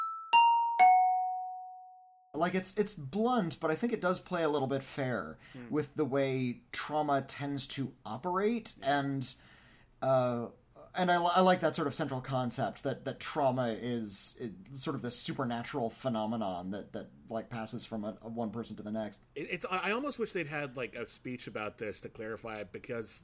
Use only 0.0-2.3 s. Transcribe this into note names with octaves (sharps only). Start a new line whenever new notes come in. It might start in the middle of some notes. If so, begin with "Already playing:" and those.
Already playing: E6
A#5
F#5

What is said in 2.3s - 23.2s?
like it's it's blunt, but I think it does play a little bit fair with the way trauma tends to operate, and uh, and I, I like that sort of central concept that that trauma is it, sort of this supernatural phenomenon that that like passes from a, a one person to the next. It, it's. I I almost wish they'd had like a speech about this to clarify it because